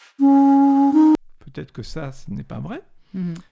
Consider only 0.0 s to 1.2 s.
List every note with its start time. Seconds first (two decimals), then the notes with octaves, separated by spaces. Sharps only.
0.20 C#4
0.93 D#4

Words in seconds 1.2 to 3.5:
peut-être que ça, ce n'est pas vrai. Mhm.